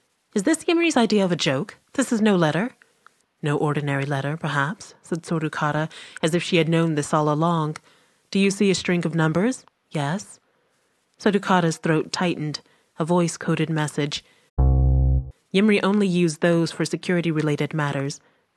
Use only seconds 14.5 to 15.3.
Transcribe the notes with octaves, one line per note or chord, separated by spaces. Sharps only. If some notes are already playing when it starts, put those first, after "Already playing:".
C2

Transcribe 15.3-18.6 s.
Yimri only used those for security related matters.